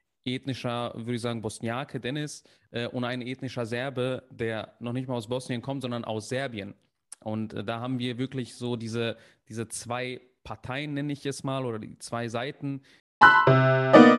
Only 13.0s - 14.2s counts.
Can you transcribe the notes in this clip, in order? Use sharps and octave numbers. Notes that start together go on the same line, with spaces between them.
A5 B5 C6 E6 F#6
C3
A#3 B3 D#4 D5 D#5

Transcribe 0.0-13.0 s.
ethnischer, würde ich sagen, Bosniake, Dennis, äh, und ein ethnischer Serbe, der noch nicht mal aus Bosnien kommt, sondern aus Serbien. Und äh, da haben wir wirklich so diese, diese zwei Parteien, nenne ich es mal, oder die zwei Seiten,